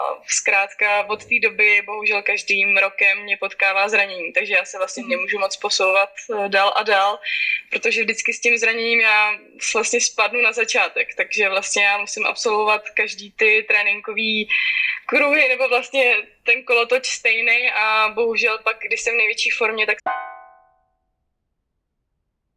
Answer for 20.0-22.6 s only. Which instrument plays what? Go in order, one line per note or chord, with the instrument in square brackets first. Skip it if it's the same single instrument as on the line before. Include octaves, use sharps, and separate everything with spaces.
[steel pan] E5 F#5 G5 A5 C6 D#6